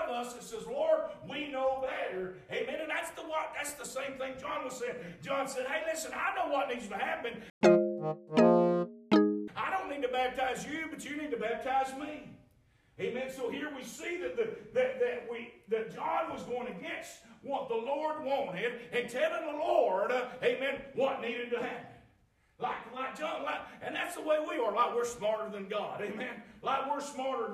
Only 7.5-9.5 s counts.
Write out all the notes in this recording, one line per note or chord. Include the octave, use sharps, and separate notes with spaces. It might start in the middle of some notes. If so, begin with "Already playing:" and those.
F3 G#3 F4 C5 D#5
D#3
D#3
F3 A#3 G#4 D#5
G#3 D#4 G#4